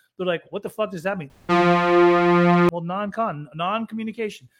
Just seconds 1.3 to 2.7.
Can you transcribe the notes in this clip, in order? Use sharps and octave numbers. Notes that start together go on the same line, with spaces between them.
F3